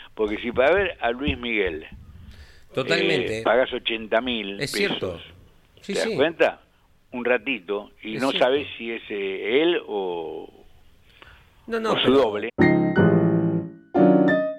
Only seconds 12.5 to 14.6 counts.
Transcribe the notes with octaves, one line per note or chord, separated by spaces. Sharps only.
C#2 F3 D#4 A#6 C7
A1 E3 F3 G#3 G4 F#6
D#3 F#3 C#4 D4 F4
D#5 A6